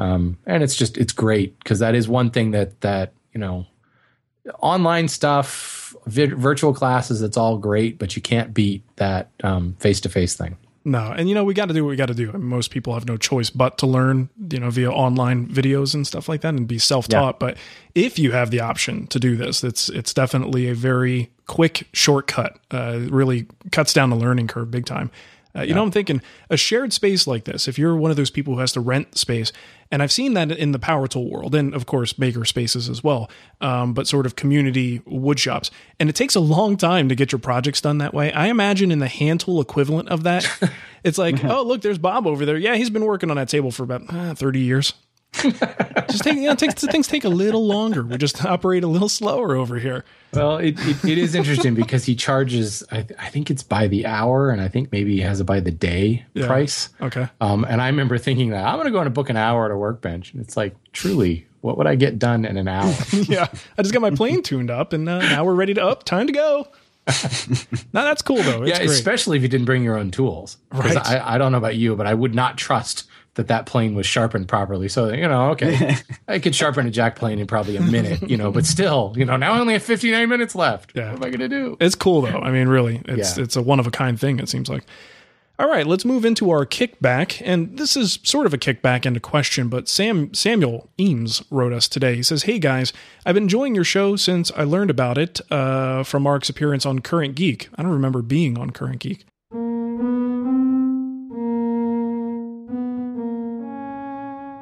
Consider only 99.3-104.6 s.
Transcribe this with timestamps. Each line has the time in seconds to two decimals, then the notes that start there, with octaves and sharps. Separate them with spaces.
99.53 A#3
99.98 B3
100.42 C4
101.34 A#3
102.69 B3
103.15 A#3
103.60 C#4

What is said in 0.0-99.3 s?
um, and it's just it's great because that is one thing that that you know online stuff, vi- virtual classes, it's all great, but you can't beat that face to face thing. No, and you know we got to do what we got to do. I mean, most people have no choice but to learn, you know, via online videos and stuff like that, and be self-taught. But if you have the option to do this, it's it's definitely a very quick shortcut. Uh, it really cuts down the learning curve big time. Uh, you know, I'm thinking a shared space like this. If you're one of those people who has to rent space, and I've seen that in the power tool world, and of course maker spaces as well, um, but sort of community wood shops, and it takes a long time to get your projects done that way. I imagine in the hand tool equivalent of that, it's like, oh look, there's Bob over there. Yeah, he's been working on that table for about uh, 30 years. just take, you know, takes, things take a little longer. We just operate a little slower over here. Well, it, it, it is interesting because he charges, I, th- I think it's by the hour, and I think maybe he has a by the day Yeah. price. Okay. Um, and I remember thinking that I'm going to go and book an hour at a workbench. And it's like, truly, what would I get done in an hour? yeah, I just got my plane tuned up, and uh, now we're ready to up. Time to go. now that's cool though. It's yeah, great. especially if you didn't bring your own tools. Right. I, I don't know about you, but I would not trust that that plane was sharpened properly. So, you know, okay, I could sharpen a jack plane in probably a minute, you know, but still, you know, now I only have 59 minutes left. Yeah. What am I going to do? It's cool though. I mean, really, it's Yeah. it's a one of a kind thing. It seems like. All right, let's move into our kickback, and this is sort of a kickback into question. But Sam Samuel Eames wrote us today. He says, "Hey guys, I've been enjoying your show since I learned about it uh, from Mark's appearance on Current Geek. I don't remember being on Current Geek.